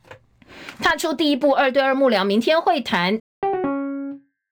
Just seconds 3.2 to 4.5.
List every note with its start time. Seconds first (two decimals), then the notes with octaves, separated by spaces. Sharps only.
3.43 G4
3.53 F#4
3.64 C#4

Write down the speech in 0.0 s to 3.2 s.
踏出第一步，二对二幕僚明天会谈。